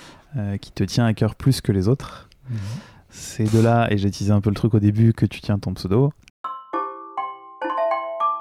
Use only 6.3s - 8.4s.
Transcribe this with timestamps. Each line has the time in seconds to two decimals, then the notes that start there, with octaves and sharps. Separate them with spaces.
6.44 C6 E6
6.73 E4 G4 C5 A5 D6
7.17 G5 C6
7.62 E4 C5 A5
7.70 C6
7.77 E5 A5
7.91 G5 C6
8.20 A5 D6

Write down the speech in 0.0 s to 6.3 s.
euh, qui te tient à cœur plus que les autres. C'est de là, et j'ai teasé un peu le truc au début, que tu tiens ton pseudo,